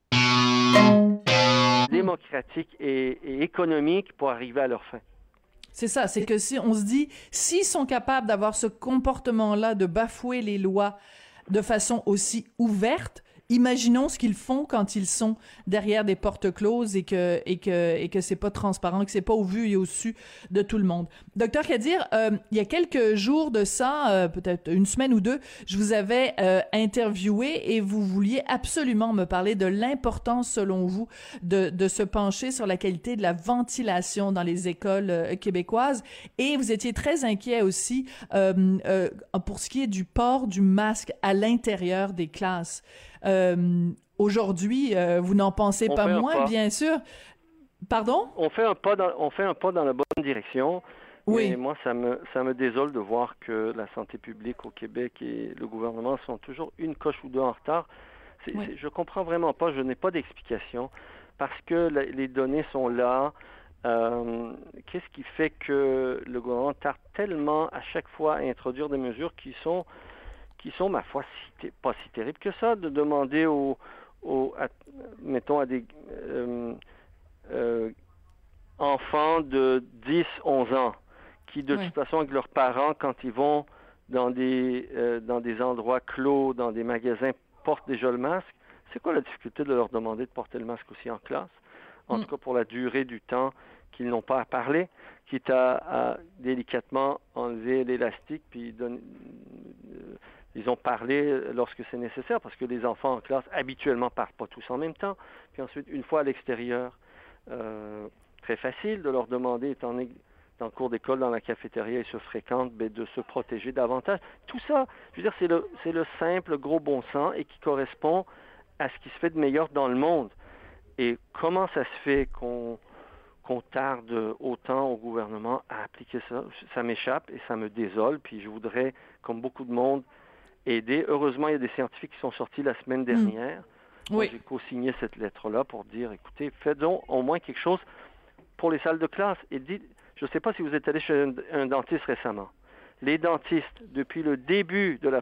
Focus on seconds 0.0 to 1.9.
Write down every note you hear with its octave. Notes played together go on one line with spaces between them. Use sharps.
B2
G#3 D#5 C6
B2 C5